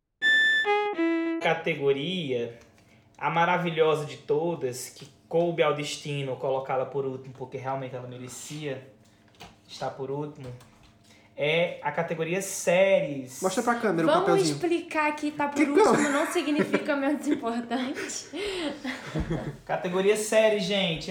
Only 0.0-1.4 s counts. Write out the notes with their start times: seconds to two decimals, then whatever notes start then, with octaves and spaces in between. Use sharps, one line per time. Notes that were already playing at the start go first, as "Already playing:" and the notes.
0.22 A6
0.67 G#4
0.95 E4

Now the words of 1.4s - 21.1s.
categoria, a maravilhosa de todas, que coube ao destino colocá-la por último, porque realmente ela merecia estar por último, é a categoria séries. Mostra pra câmera o Vamos papelzinho. explicar que tá por Que último não significa menos importante. Categoria séries, gente.